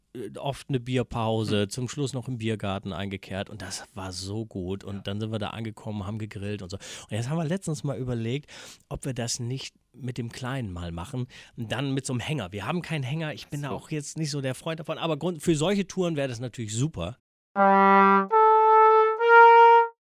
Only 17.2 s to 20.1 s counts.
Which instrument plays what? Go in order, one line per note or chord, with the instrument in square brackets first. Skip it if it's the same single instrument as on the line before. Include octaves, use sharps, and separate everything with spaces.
[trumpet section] G3
A4
A#4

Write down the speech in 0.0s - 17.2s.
Äh, Oft eine Bierpause, zum Schluss noch im Biergarten eingekehrt und das war so gut. Und dann sind wir da angekommen, haben gegrillt und so. Und jetzt haben wir letztens mal überlegt, ob wir das nicht mit dem Kleinen mal machen und dann mit so einem Hänger. Wir haben keinen Hänger, ich bin da auch jetzt nicht so der Freund davon, aber Grund, für solche Touren wäre das natürlich super.